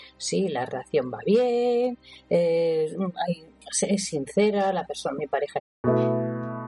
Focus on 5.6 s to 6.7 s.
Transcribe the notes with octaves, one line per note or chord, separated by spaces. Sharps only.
B2 A3 E4 B4